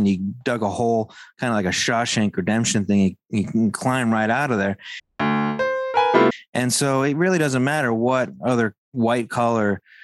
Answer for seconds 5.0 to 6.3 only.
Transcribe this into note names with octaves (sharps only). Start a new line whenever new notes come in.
D2
C5
A#4 B4 G#5
C3 G3 A3 B3 E4 F4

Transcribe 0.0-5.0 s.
He dug a hole, kind of like a Shawshank Redemption thing. He, he can climb right out of there,